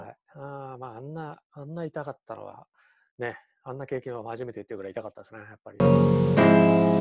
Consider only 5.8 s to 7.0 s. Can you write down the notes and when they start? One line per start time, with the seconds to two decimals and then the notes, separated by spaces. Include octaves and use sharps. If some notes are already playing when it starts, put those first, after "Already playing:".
Already playing: F#2 C#3 F3 A#3 C#4
6.37 G#2 F3 G#3 C4 E4